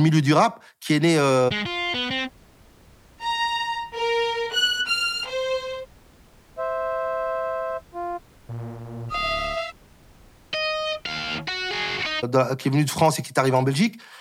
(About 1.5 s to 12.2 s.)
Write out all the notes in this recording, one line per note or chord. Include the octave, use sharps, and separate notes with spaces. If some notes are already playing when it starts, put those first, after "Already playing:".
G#3
F4
B3
C4
A#5
A#4
F#6
F6
C5
C5 E5
F4
A#2
D1 E5 F5 D#6
D#5
D#2 F5
F#4
F#4 G#4
D#4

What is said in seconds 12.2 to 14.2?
qui est venu de France et qui est arrivé en Belgique,